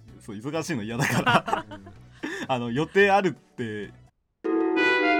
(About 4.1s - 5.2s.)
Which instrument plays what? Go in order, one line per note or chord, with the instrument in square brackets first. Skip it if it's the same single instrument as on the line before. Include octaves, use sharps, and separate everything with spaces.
[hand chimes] E4 F#4 A4
A4
[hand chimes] D#4 G4 [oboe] B4
[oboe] F5